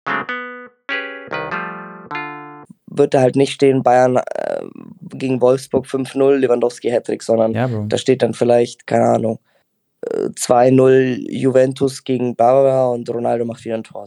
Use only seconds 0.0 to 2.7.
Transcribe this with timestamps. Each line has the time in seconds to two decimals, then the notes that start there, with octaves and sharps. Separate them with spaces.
0.07 C#3 F#3 G#3 A3 C4 D4
0.29 B3
0.89 C#4 G4 G#4 B4
1.31 C2 D#3 B4
1.51 F3 G3 A3 F4
2.11 D3 F4